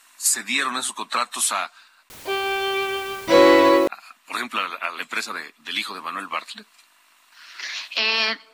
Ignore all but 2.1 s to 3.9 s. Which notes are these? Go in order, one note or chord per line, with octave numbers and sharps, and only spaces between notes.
G4
C#4 E4 F#4 B4 C#5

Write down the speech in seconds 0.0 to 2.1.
se dieron esos contratos a,